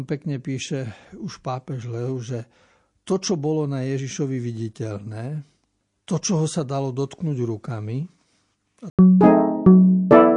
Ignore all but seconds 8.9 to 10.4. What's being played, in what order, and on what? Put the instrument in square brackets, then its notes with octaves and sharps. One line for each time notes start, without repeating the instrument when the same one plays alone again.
[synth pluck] F#3
[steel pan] A3 C4 D#4 G#4
[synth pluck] F#3
[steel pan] B3 E4 A4 D5